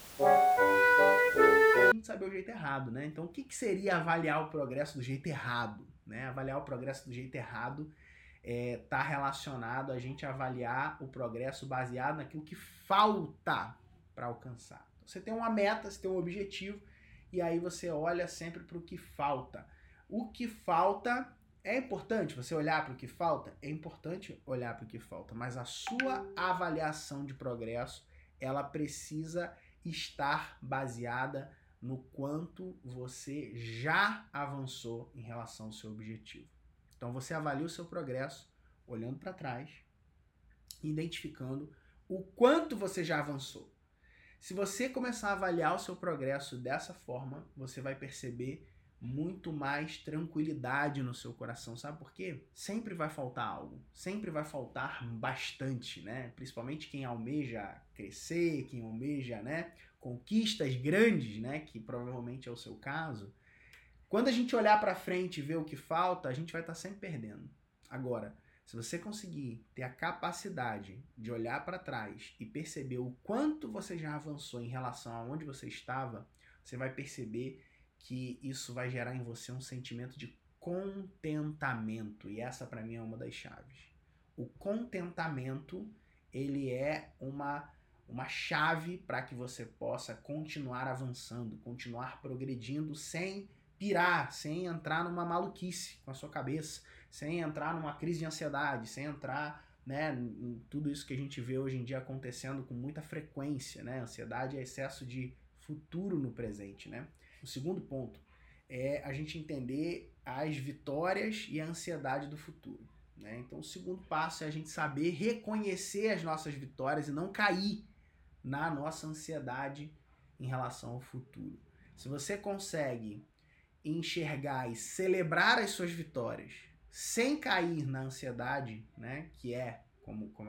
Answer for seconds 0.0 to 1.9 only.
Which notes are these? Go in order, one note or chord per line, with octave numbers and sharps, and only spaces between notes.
C#3 G3 C#4 F#5
G2 B4
D3 G3
C#2 A4
B2 G3 B4